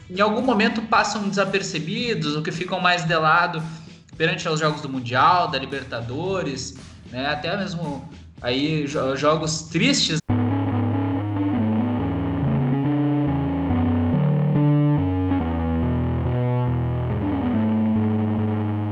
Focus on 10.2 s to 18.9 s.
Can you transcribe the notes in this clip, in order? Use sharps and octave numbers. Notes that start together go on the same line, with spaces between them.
G#2 B3
C#4
C#4
G#2 B3
C#4
G#2
D4
B3
G#2 A3
B3
E2 C#4
C#3 A3
B3
C#4
C#3 D4
E2 C#4
F#2 B3
D3 F#3
D3 D4
F#2 C#4
C#4
E2 B3
B2
B2
E2
G#2
D4
C#4
B3
G#2 A3
G#2
G#2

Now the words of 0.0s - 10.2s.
em algum momento passam desapercebidos ou que ficam mais de lado perante aos jogos do Mundial, da Libertadores, né? Até mesmo aí jogos tristes,